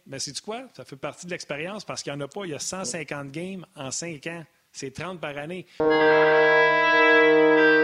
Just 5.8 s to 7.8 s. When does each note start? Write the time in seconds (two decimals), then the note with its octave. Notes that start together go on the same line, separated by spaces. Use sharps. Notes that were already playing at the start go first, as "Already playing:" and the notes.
Already playing: D#3
5.90 G#4
6.00 G4
6.11 E4
6.23 G4
6.32 E4
6.93 D#3
7.50 E4
7.56 G4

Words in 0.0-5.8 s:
Mais c'est du quoi? Ça fait partie de l'expérience parce qu'il n'y en a pas. Il y a 150 games en 5 ans. C'est 30 par année.